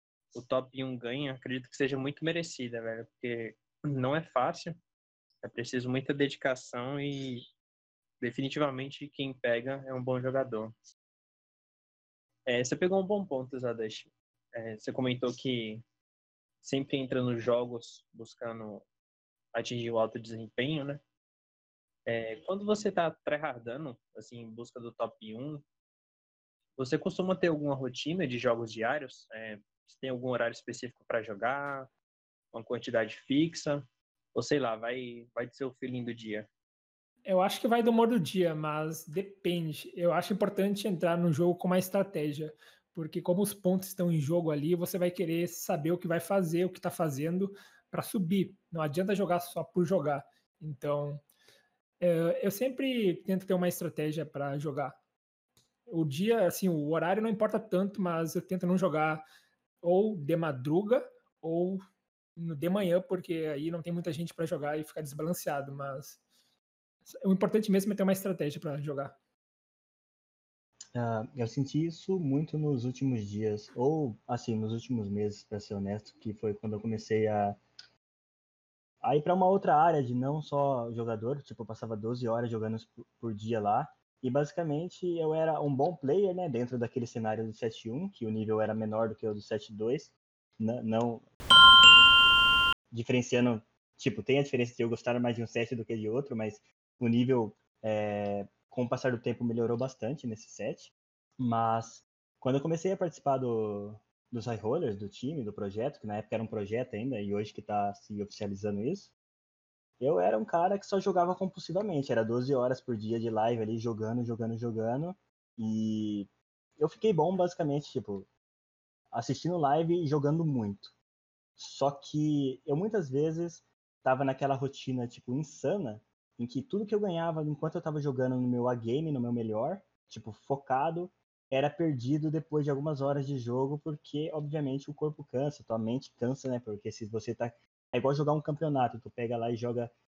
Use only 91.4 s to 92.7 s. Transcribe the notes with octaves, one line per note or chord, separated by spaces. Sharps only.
C6 F6 G7
F7